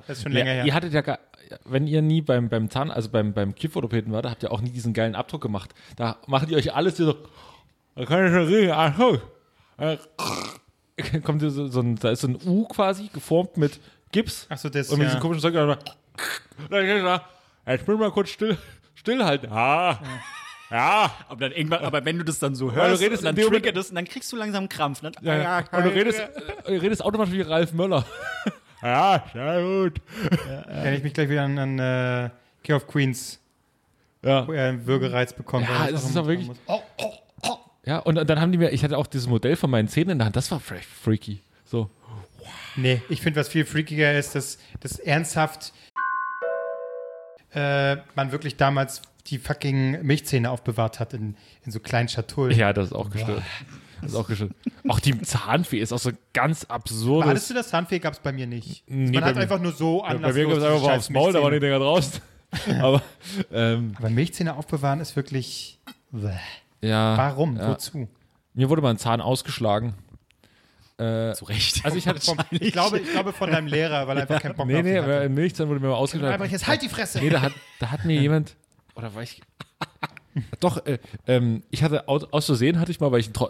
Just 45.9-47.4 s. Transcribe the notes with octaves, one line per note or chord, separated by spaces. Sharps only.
C6 C#6 F#6 G6
B4 C#5 E5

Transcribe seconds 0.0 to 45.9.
Das ist schon ja, länger her. Ihr hattet ja gar, wenn ihr nie beim, beim Zahn, also beim, beim Kieferorthopäden wart, habt ihr auch nie diesen geilen Abdruck gemacht. Da machen die euch alles so, da kann ich schon reden, ach so. Äh, Kommt so, so ein, da ist so ein U quasi geformt mit Gips. Ach so, das, Und mit ja. diesem komischen Zeug, dann kann ich sagen, jetzt bin mal kurz still, stillhalten. Ah. Ja. Aber dann irgendwann, aber wenn du das dann so Ja, hörst, du redest und dann triggert es und dann kriegst du langsam Krampf. Ne? Ja, ja. Und du redest, äh, du redest automatisch wie Ralf Möller. Ja, sehr gut. Erinnere ich mich gleich wieder an, an äh, King of Queens, Ja. wo er einen Würgereiz bekommt. Ja, das ist auch auch wirklich- muss. Oh, Ja, und dann haben die mir, ich hatte auch dieses Modell von meinen Zähnen in der Hand, das war freaky. So. nee, ich finde, was viel freakiger ist, dass, dass ernsthaft